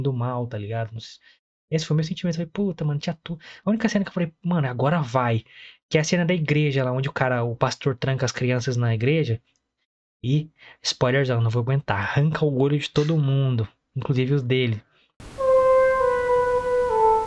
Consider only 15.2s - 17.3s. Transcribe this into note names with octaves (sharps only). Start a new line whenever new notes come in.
C5
B4
B4
B4
A4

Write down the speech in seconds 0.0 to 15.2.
do mal, tá ligado? Esse foi o meu sentimento. Eu falei, puta, mano, tinha tudo. A única cena que eu falei, mano, agora vai. Que é a cena da igreja, lá onde o cara, o pastor tranca as crianças na igreja. E, spoilers, eu não vou aguentar. Arranca o olho de todo mundo, inclusive os dele.